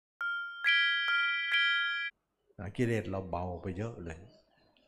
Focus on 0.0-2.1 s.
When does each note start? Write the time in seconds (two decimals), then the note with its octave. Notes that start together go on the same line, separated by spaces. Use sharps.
0.21 F6
0.64 G#6 B6 D7 G7
1.08 F6
1.52 G#6 B6 D7 G7